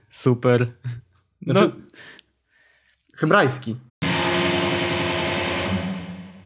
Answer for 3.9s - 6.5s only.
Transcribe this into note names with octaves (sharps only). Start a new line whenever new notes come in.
F#2 F3